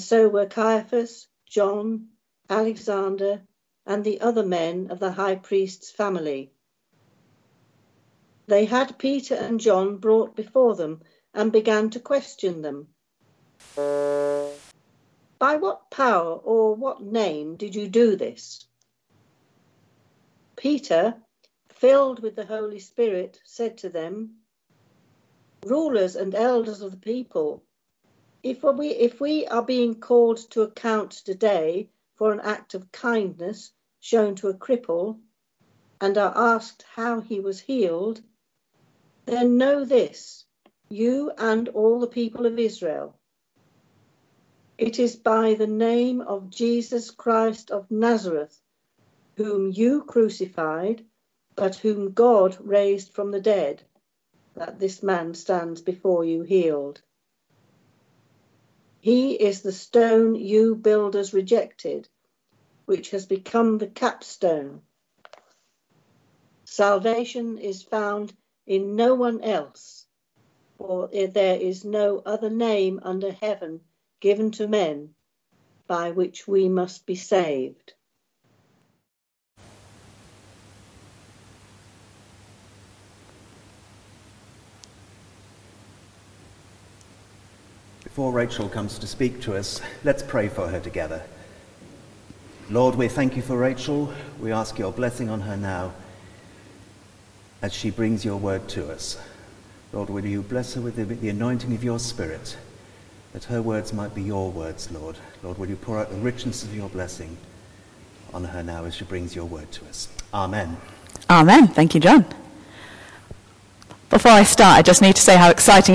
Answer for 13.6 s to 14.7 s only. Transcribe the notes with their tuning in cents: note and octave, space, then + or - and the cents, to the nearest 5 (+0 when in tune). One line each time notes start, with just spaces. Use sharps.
D3 -35